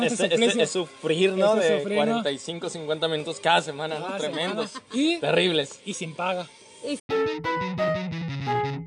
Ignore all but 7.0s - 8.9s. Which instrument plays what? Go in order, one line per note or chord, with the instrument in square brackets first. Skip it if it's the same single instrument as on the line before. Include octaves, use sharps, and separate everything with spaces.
[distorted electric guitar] C#4 [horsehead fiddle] A4
[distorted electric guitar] D#4
[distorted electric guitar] E4 [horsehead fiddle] B4
[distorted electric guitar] F#3
[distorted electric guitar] F#3 [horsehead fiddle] D#5
[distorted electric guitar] F#3
E3
C#3
C#3
[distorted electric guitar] B2 [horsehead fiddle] G#4
[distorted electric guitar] C#3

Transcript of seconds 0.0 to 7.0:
este, Este- este suplicio. es sufrir, ¿no? Este de sufrir, ¿no? 45, 50 minutos cada semana, Tremendos. semana. Y- Terribles. Y sin paga. Y